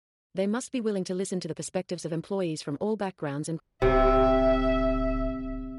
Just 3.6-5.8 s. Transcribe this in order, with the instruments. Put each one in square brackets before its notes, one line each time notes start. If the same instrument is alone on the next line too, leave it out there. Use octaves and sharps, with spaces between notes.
[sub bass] D1 [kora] C3 [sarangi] E5